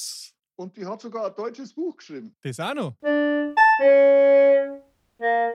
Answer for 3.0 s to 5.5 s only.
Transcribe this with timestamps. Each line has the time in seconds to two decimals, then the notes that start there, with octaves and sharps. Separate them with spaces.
3.04 D4
3.57 A5
3.80 C#4
5.22 A#3